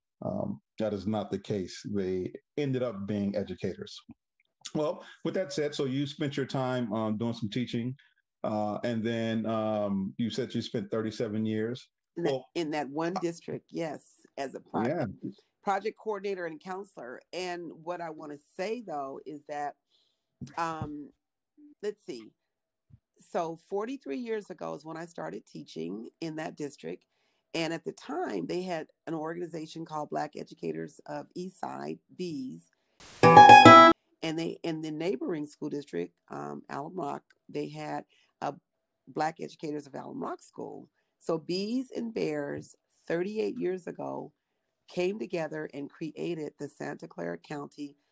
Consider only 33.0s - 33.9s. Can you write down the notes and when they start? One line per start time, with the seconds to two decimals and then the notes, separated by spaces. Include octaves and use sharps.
33.23 E3
33.37 G#5
33.49 G#5
33.65 E4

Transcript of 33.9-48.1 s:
And they, in the neighboring school district, um, Alum Rock, they had Black Educators of Alum Rock School. So, Bees and Bears, 38 years ago, came together and created the Santa Clara County